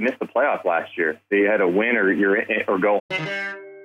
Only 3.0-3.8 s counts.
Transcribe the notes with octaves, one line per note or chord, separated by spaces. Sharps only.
F#3
D#3
G3